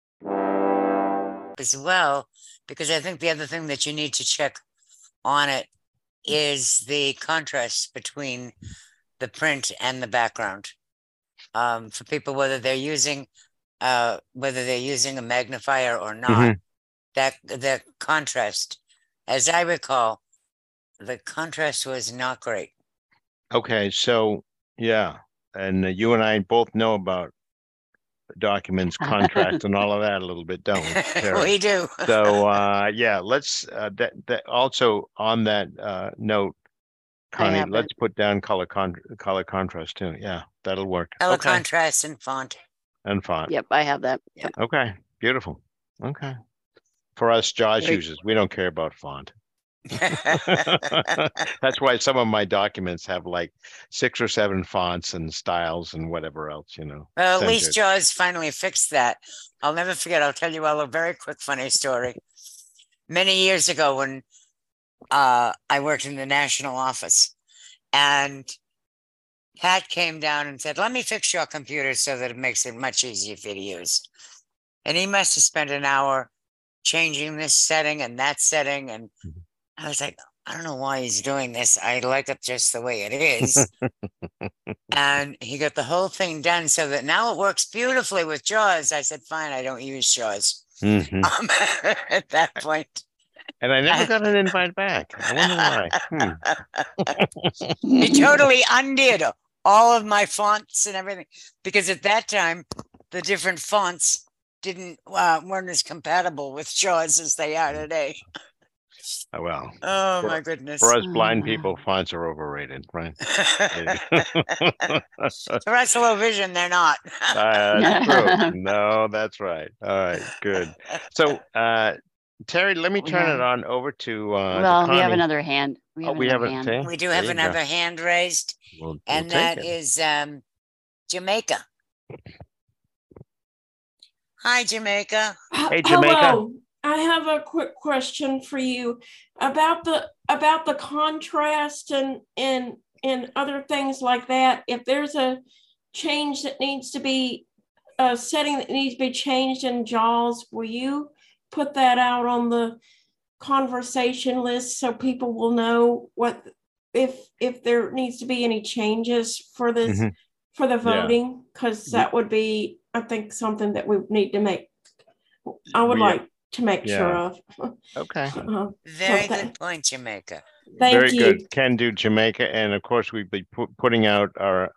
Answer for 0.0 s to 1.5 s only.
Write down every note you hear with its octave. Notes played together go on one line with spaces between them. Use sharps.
E2 G2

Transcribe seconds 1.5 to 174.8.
as well, because I think the other thing that you need to check on it is the contrast between the print and the background. Um, for people, whether they're using, uh, whether they're using a magnifier or not, that the contrast, as I recall, the contrast was not great. Okay, so yeah, and uh, you and I both know about documents, contract, and all of that a little bit, don't we? We do. so uh yeah let's uh that that also on that uh note Koni let's put down color con color contrast too yeah that'll work Color okay contrast and font. And font Yep, I have that. okay beautiful okay for us jaws Great. users we don't care about font that's why some of my documents have like six or seven fonts and styles and whatever else you know Well, at least. Jaws finally fixed that. I'll never forget. I'll tell you all a very quick, funny story. Many years ago, when uh, I worked in the national office, and Pat came down and said, "Let me fix your computer so that it makes it much easier for you to use." And he must have spent an hour changing this setting and that setting, and. I was like, "I don't know why he's doing this. I like it just the way it is." and he got the whole thing done so that now it works beautifully with Jaws. I said, fine, I don't use Jaws Mhm. um, at that point. and i never got an invite back i wonder why hmm. He totally undid all of my fonts and everything because at that time the different fonts didn't uh, weren't as compatible with Jaws as they are today. oh well Oh For- my goodness! For us blind Ah. people, fonts are overrated, right? For us low vision, they're not. Uh, that's true. No, that's right. All right, good. So, uh, Terry, let me turn have- it on over to. Uh, to well, we have another hand. We Oh, have we have another a hand. we do There have you go. another hand raised, We'll, we'll and take that it. is um, Jamaica. Hi, Jamaica. Hey, Jamaica. Hello. I have a quick question for you about the about the contrast and and and other things like that. If there's a change that needs to be a setting that needs to be changed in JAWS, will you put that out on the conversation list so people will know what if if there needs to be any changes for this mm-hmm. for the voting because yeah. that would be I think something that we need to make. I would like to make yeah. sure of. Okay. Uh, Very so good point, Jamaica. Thank Very you. good. Can do Jamaica, and of course we'll be pu- putting out our